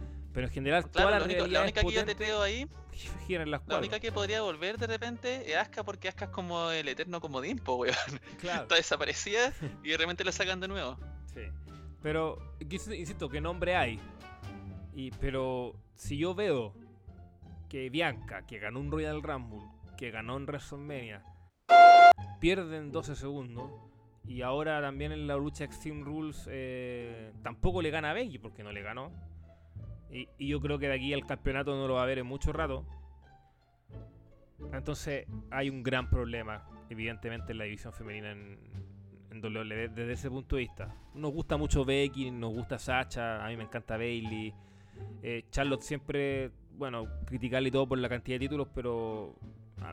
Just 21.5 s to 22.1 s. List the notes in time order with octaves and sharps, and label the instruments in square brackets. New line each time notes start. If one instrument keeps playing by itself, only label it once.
[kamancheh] F5